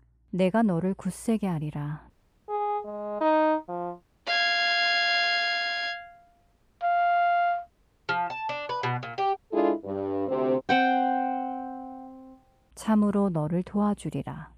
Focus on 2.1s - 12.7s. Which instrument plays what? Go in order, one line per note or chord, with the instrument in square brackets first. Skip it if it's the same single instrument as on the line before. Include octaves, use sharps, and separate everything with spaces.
[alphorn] G#4
G#3
D#4
F3
[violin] F5 G#6
[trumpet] F5
[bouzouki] F3
A5
D4
B4
B2
A#2
G4
[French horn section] G#3 D4 E4 F4 G#4 A4
G2
D2 C3 C4
[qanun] C4 F#5 G5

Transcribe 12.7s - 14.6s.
참으로 너를 도와주리라.